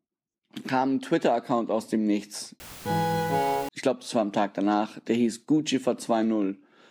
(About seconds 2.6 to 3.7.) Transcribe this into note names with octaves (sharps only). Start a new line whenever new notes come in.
G#2 E3 B4 G#5
C#3 C#4 G#5